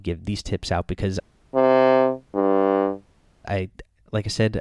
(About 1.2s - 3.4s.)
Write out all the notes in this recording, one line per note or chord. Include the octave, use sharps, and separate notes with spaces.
C3
G2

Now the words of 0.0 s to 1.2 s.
to give these tips out because